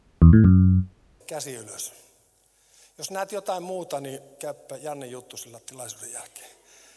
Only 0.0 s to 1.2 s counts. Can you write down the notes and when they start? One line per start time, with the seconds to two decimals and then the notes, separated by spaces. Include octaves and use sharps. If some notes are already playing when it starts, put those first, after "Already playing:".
0.22 E2
0.33 A2
0.44 F#2